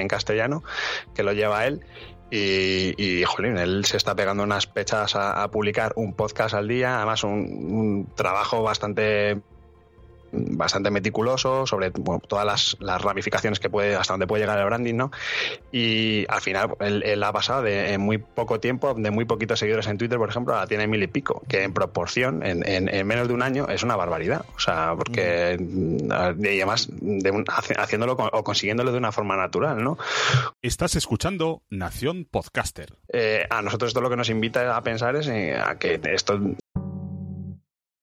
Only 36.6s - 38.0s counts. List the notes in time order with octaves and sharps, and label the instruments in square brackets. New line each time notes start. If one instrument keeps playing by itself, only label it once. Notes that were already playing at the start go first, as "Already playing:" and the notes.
[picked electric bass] F#2 D3 F#3 G3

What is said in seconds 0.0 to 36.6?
en castellano, que lo lleva él. Y, y, jolín, él se está pegando unas pechas a, publicar un podcast al día, además un trabajo bastante bastante meticuloso sobre todas las, las, ramificaciones que puede, hasta donde puede llegar el branding, ¿no? Y al final él, ha pasado de en muy poco tiempo, de muy poquitos seguidores en Twitter, por ejemplo, ahora tiene mil y pico, que en proporción, en, en, menos de un año, es una barbaridad. O sea, porque mm. y además de haciéndolo o consiguiéndolo de una forma natural, ¿no? Estás escuchando Nación Podcaster. Eh, a nosotros esto lo que nos invita a pensar es eh, a que esto